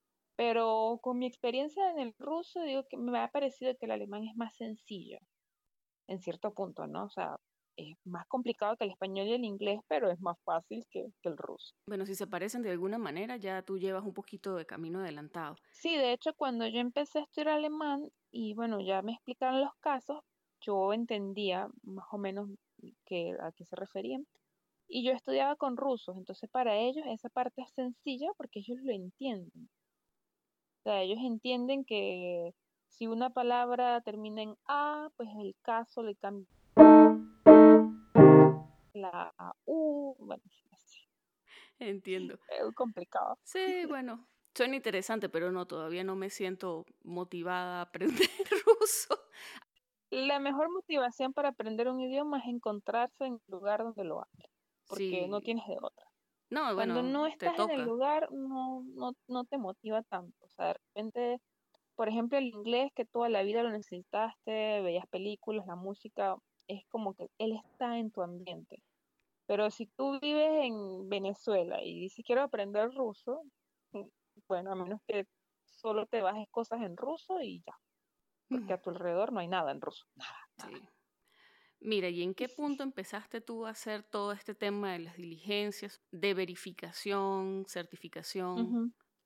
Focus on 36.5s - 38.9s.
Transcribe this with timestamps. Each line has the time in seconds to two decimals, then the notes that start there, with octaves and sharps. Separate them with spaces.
36.77 A3 D#4 A4
37.46 A3 D#4 A4 D#5
38.15 C3 D#3 A#3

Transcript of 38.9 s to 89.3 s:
la a U. Bueno, así. Entiendo. Es complicado. Sí, bueno, suena interesante, pero no, todavía no me siento motivada a aprender ruso. La mejor motivación para aprender un idioma es encontrarse en el lugar donde lo hable porque no tienes de otra. No, bueno, Cuando no estás en el lugar, no, no, no te motiva tanto. O sea, de repente, por ejemplo, el inglés que toda la vida lo necesitaste, veías películas, la música, es como que él está en tu ambiente. Pero si tú vives en Venezuela y dices quiero aprender ruso, bueno, a menos que solo te bajes cosas en ruso y ya. Porque a tu alrededor no hay nada en ruso. Nada. nada. Mira, ¿y en qué punto empezaste tú a hacer todo este tema de las diligencias, de verificación, certificación?